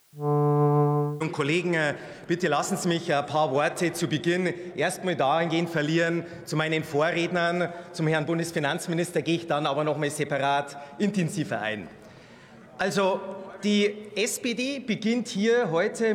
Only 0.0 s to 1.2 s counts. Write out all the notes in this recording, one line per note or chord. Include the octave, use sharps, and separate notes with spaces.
D3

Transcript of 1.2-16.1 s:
und Kollegen, äh, bitte lassen Sie mich ein paar Worte zu Beginn erstmal dahingehend verlieren zu meinen Vorrednern. Zum Herrn Bundesfinanzminister gehe ich dann aber noch mal separat intensiver ein. Also die SPD beginnt hier heute